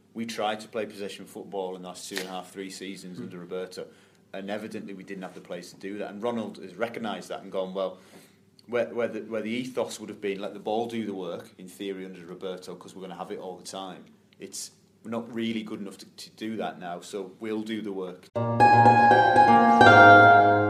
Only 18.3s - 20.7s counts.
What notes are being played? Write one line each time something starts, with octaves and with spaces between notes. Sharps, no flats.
A#2
G#5
A#2
G#5
F3 G5
G#5
A#3
G5
G#2 F5
G#2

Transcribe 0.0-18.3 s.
We tried to play possession football in the last two and a half, three seasons under hmm. Roberto, and evidently we didn't have the place to do that. And Ronald has recognised that and gone, well, where, where, the, where the ethos would have been let the ball do the work in theory under Roberto because we're going to have it all the time. It's we're not really good enough to, to do that now, so we'll do the work